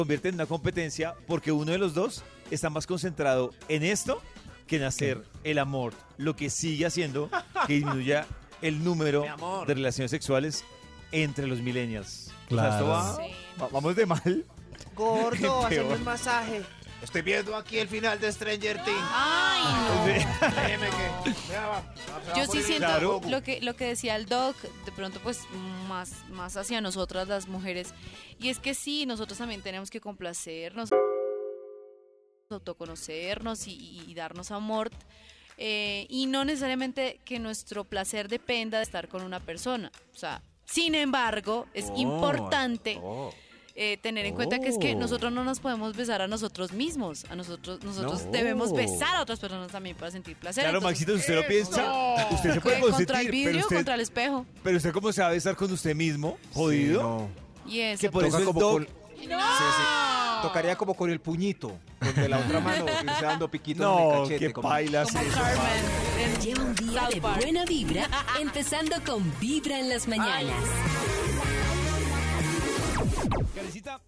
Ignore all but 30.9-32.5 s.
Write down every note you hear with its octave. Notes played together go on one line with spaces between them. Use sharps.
F#4 G#4 C5 F#5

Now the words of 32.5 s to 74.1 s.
autoconocernos y darnos amor eh, y no necesariamente que nuestro placer dependa de estar con una persona, o sea, Sin embargo, es Oh, importante oh. Eh, tener en cuenta que es que Oh. nosotros no nos podemos besar a nosotros mismos. A nosotros, nosotros No. debemos besar a otras personas también para sentir placer. Claro, Entonces, Maxito, si usted lo piensa, usted se puede consentir, contra el pero vidrio, usted, contra el espejo. pero usted cómo se va a besar con usted mismo, jodido. Y eso. Que por eso es como con- Sí, sí. Tocaría como con el puñito, con de la otra mano, irse dando piquitos en No, el cachete. qué como- bailas Lleva un día de buena vibra, empezando con Vibra en las mañanas. Karencita,